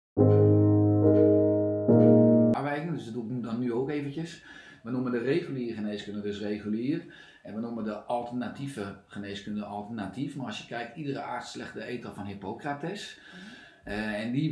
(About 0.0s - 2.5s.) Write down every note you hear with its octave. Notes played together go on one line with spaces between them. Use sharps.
G#2 D#3 G#3 C4
G#3 D#4 A#4
A#2 G#3 D#4 A#4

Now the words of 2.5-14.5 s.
afwijkingen. Dus dat doe ik dan nu ook eventjes. We noemen de reguliere geneeskunde dus regulier. En we noemen de alternatieve geneeskunde alternatief. Maar als je kijkt, iedere arts legt de van Hippocrates. Eh, en die